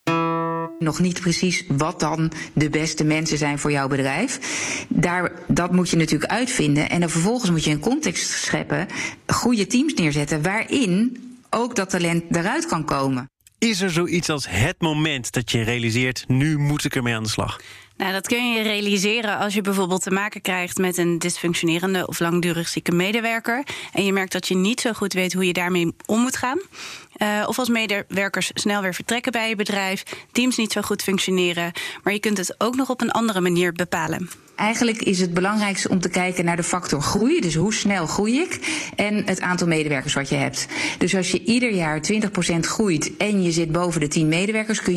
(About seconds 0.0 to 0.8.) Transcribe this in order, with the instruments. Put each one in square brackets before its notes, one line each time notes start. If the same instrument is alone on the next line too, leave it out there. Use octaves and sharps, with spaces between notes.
[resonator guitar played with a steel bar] E3